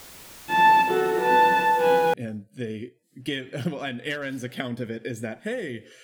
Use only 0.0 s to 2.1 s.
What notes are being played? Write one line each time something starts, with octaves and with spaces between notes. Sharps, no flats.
A5
F#4 A4
B4 A5
B4 G#5